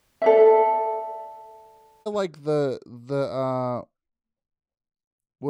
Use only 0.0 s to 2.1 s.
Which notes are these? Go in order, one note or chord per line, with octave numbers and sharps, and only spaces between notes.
A4 D5 E5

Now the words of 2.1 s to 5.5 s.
like the the uh. What